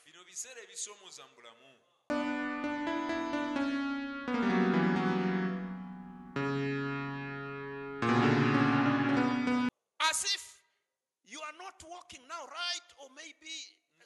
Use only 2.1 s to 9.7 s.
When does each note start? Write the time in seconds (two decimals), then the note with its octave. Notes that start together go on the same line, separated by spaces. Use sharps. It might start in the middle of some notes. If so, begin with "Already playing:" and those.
Already playing: B3 D4
2.64 D4
2.87 E4
3.09 E4
3.33 D4
3.56 C#4
4.28 B3
4.34 A#3
4.42 G3
4.50 F#3
4.74 E3
4.96 F#3
6.36 C#3
8.02 A#2
8.09 B2
8.16 C#3
8.23 D3
8.54 C#4
8.75 C#4
8.86 D4
9.09 C#4
9.17 B3
9.47 B3